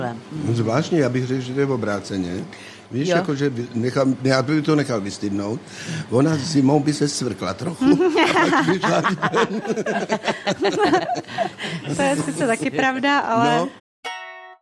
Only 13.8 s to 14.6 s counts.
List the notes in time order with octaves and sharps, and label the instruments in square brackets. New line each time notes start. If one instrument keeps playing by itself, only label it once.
[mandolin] F#4 E5 A#5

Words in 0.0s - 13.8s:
Problém. Zvláštně, já bych řekl, že to je obráceně. Víš, Jo. jako, že by nechal, já bych to nechal vystydnout. Ona zimou by se svrkla trochu. To je sice taky pravda, ale No.